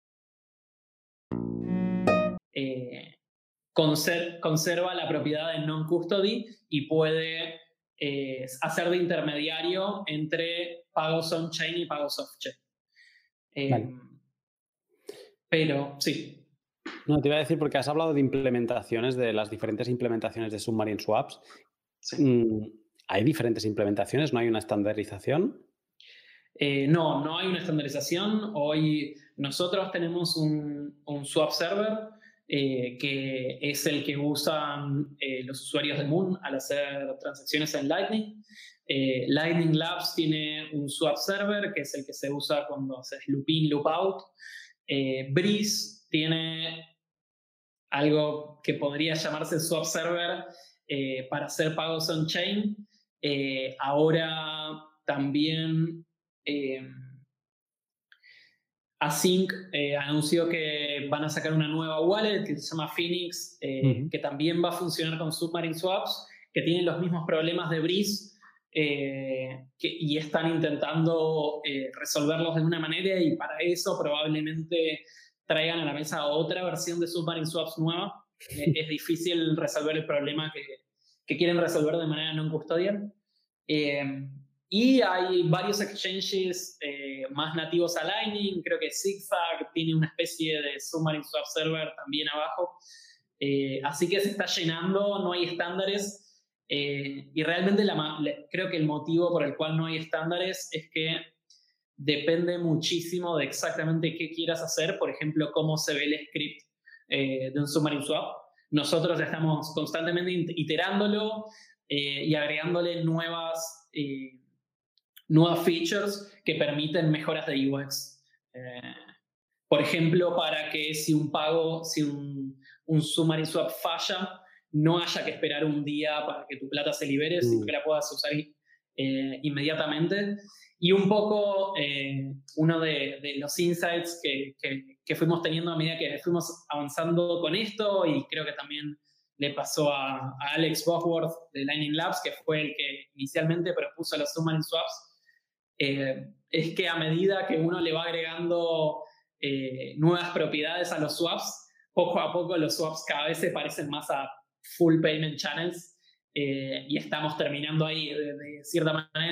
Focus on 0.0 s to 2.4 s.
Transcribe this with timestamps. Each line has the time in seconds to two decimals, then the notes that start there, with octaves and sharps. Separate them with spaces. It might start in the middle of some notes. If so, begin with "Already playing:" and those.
1.32 A#1
1.65 F#3
2.07 D#5